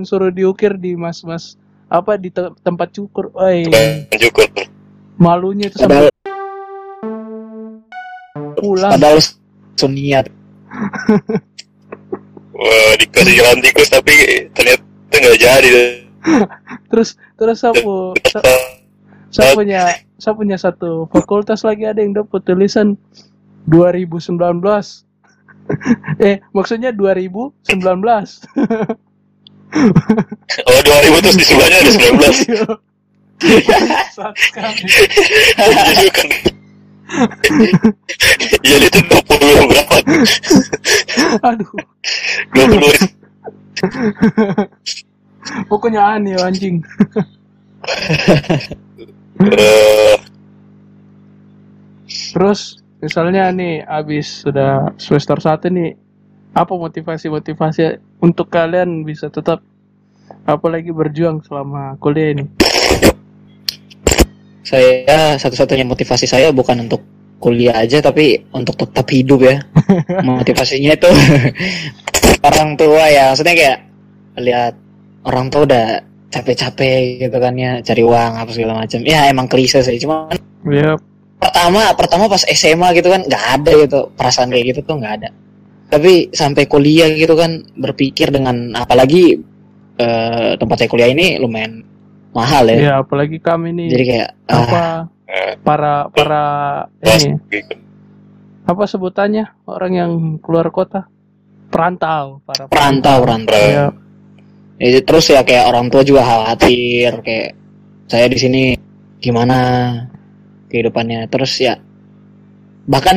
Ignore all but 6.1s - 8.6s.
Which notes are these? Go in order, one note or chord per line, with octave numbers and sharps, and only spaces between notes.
G4
A3
F#5
D3